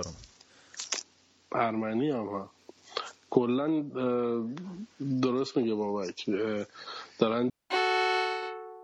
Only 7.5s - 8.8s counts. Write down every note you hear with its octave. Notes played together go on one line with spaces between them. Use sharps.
F#4 A4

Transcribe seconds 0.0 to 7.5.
اومد. ارمنی هم ها. کلا درست میگه بابک. دارن